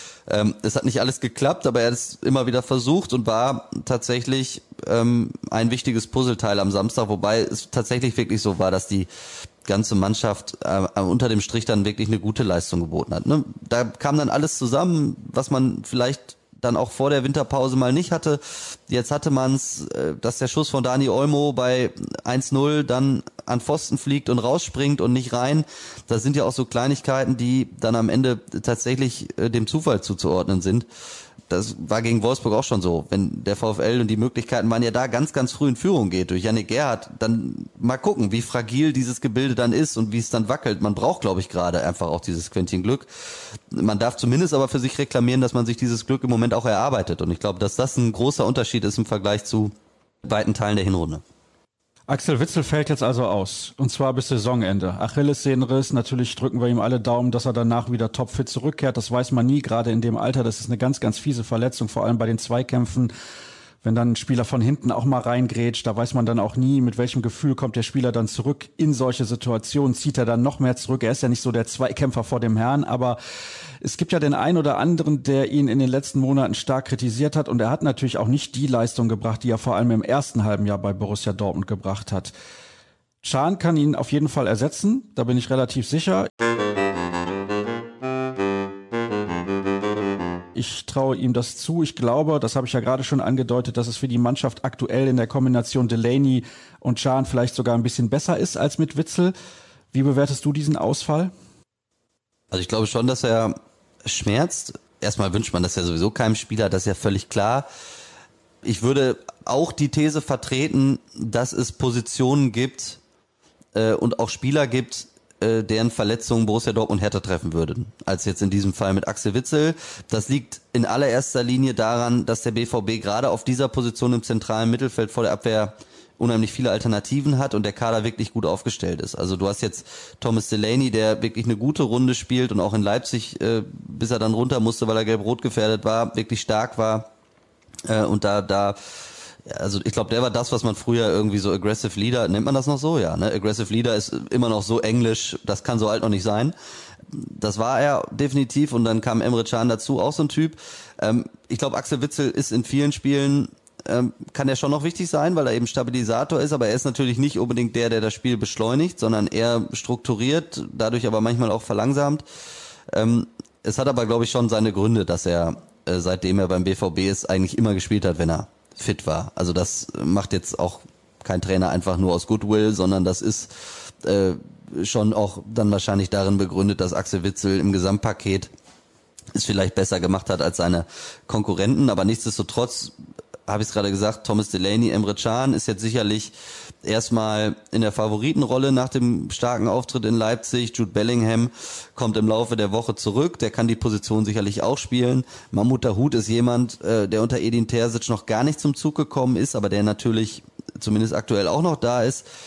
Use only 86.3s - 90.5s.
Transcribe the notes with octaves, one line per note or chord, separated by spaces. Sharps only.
A#2
G#2
G2
F2
F2
F2
G2
G#2
A#2
C3
G2
A#2
G#2
F2
G2
G2
G#2
G#2
G2
F2